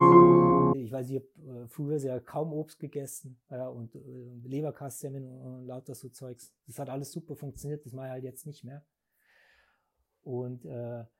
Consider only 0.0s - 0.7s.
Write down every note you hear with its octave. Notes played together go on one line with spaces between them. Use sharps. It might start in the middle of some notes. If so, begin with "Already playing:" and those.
Already playing: C#3 F3 C6 C#6
F3 C6
C#3